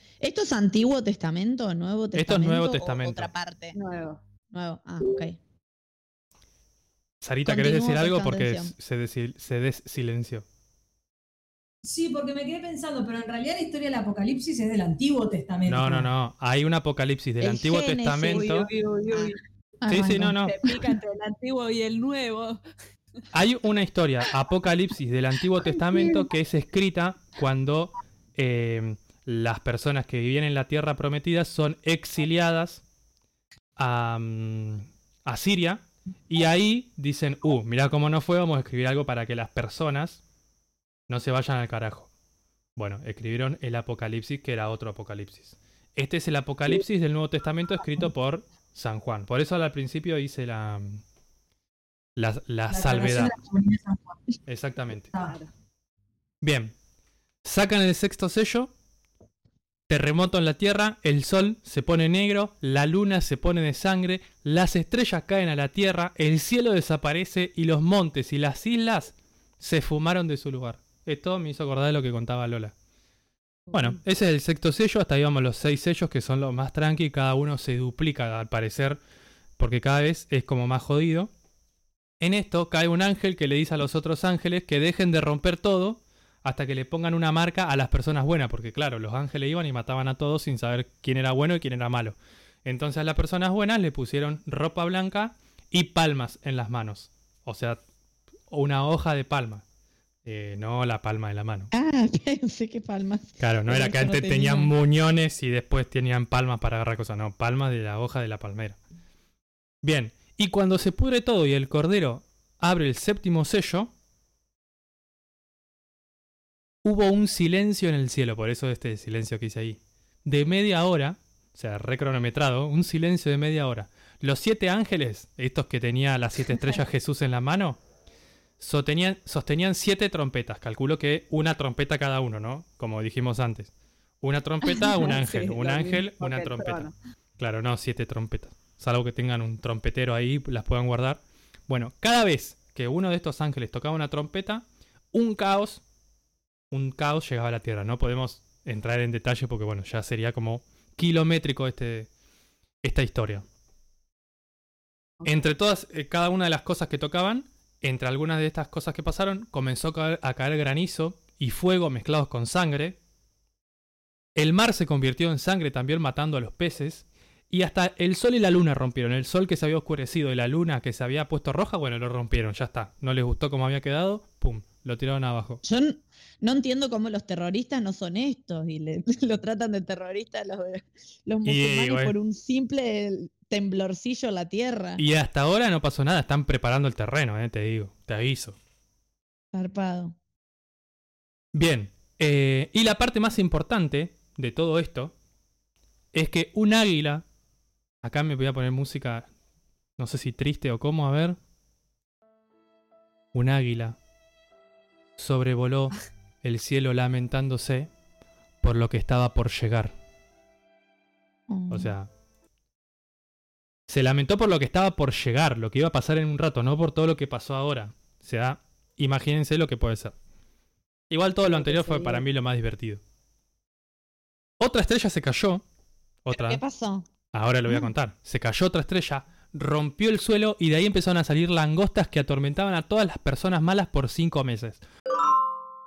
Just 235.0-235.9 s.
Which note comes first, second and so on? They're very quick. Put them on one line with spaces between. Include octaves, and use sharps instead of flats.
C5 D6 B5 E6 C6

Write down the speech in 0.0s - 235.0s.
¿Esto es Antiguo Testamento o Nuevo Esto es Testamento? Nuevo o Testamento. otra parte. Nuevo. Nuevo. Ah, ok. Sarita, ¿querés decir algo? Porque se, desi- se desilenció. Sí, porque me quedé pensando, pero en realidad la historia del Apocalipsis es del Antiguo Testamento. No, no, no. Hay un apocalipsis del El Antiguo Génesis. Testamento. Uy, uy, uy, uy. Ah, Sí, sí, bueno. no, no. Se pica entre el antiguo y el nuevo. Hay una historia, Apocalipsis del Antiguo Testamento, que es escrita cuando eh, las personas que vivían en la tierra prometida son exiliadas a, a Siria. Y ahí dicen, uh, mirá cómo no fue, vamos a escribir algo para que las personas no se vayan al carajo. Bueno, escribieron el Apocalipsis, que era otro Apocalipsis. Este es el Apocalipsis del Nuevo Testamento escrito por San Juan. Por eso al principio hice la, la, la salvedad. Exactamente. Bien. Sacan el sexto sello. Terremoto en la Tierra, el sol se pone negro, la luna se pone de sangre, las estrellas caen a la Tierra, el cielo desaparece y los montes y las islas se fumaron de su lugar. Esto me hizo acordar de lo que contaba Lola. Bueno, ese es el sexto sello, hasta ahí vamos los seis sellos que son los más tranqui, cada uno se duplica al parecer, porque cada vez es como más jodido. En esto cae un ángel que le dice a los otros ángeles que dejen de romper todo hasta que le pongan una marca a las personas buenas, porque claro, los ángeles iban y mataban a todos sin saber quién era bueno y quién era malo. Entonces a las personas buenas le pusieron ropa blanca y palmas en las manos. O sea, una hoja de palma. Eh, no la palma de la mano. Ah, pensé que palmas. Claro, no Pero era que no antes tenía. tenían muñones y después tenían palmas para agarrar cosas. No, palmas de la hoja de la palmera. Bien, y cuando se pudre todo y el cordero abre el séptimo sello, hubo un silencio en el cielo, por eso este silencio que hice ahí, de media hora, o sea, recronometrado, un silencio de media hora. Los siete ángeles, estos que tenía las siete estrellas Jesús en la mano, sostenían, sostenían siete trompetas. Calculo que una trompeta cada uno, ¿no? Como dijimos antes. Una trompeta, un ángel. Sí, un ángel, una trompeta. Claro, no, siete trompetas. Salvo que tengan un trompetero ahí, las puedan guardar. Bueno, cada vez que uno de estos ángeles tocaba una trompeta, un caos, un caos llegaba a la Tierra. No podemos entrar en detalle porque, bueno, ya sería como kilométrico este, esta historia. Entre todas, eh, cada una de las cosas que tocaban, entre algunas de estas cosas que pasaron, comenzó a caer, a caer granizo y fuego mezclados con sangre. El mar se convirtió en sangre también matando a los peces. Y hasta el sol y la luna rompieron. El sol que se había oscurecido y la luna que se había puesto roja, bueno, lo rompieron, ya está. No les gustó cómo había quedado, pum, lo tiraron abajo. Yo no entiendo cómo los terroristas no son estos y le, lo tratan de terrorista los, los musulmanes bueno. por un simple temblorcillo en la tierra. Y hasta ahora no pasó nada, están preparando el terreno, eh, te digo, te aviso. Zarpado. Bien, eh, y la parte más importante de todo esto es que un águila, acá me voy a poner música, no sé si triste o cómo, a ver. Un águila sobrevoló el cielo lamentándose por lo que estaba por llegar. O sea, se lamentó por lo que estaba por llegar, lo que iba a pasar en un rato, no por todo lo que pasó ahora. O sea, imagínense lo que puede ser. Igual todo lo anterior fue para mí lo más divertido. Otra estrella se cayó. Otra. ¿Qué pasó? Ahora lo voy a Ah. contar. Se cayó otra estrella, rompió el suelo y de ahí empezaron a salir langostas que atormentaban a todas las personas malas por cinco meses.